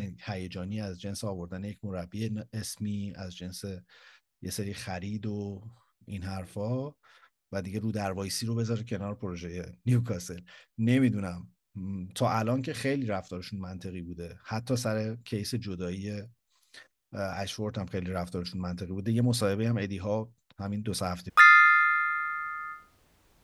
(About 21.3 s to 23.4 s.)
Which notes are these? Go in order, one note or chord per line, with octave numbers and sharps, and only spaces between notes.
D#6 F6 A6 C7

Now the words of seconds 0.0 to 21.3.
هیجانی از جنس آوردن یک مربی اسمی از جنس یه سری خرید و این حرفا و دیگه رو دروایسی رو بذاره کنار پروژه نیوکاسل. نمی‌دونم. تا الان که خیلی رفتارشون منطقی بوده. حتی سر کیس جدایی اشورت هم خیلی رفتارشون منطقی بوده یه مصاحبه هم ادی ها همین دو سه هفته